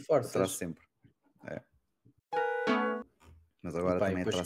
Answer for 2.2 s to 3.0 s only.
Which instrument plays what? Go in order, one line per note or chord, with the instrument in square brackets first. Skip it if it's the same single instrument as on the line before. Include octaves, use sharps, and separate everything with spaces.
[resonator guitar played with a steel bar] A#4 G#5 [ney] B4
[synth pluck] A3 B3 [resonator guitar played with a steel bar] C#4